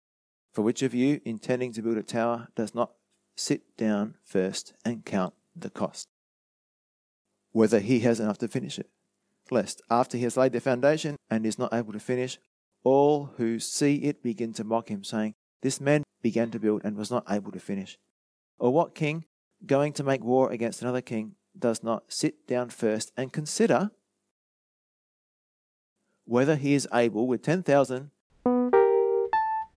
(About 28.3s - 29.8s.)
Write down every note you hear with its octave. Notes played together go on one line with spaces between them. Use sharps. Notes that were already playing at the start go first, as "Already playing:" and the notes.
B3
G4 A#4
A5